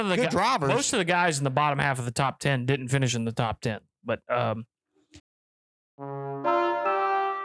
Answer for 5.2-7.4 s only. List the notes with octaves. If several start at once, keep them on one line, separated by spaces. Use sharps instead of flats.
C#3
F4 D5 A#5 E6
G4 E6 E7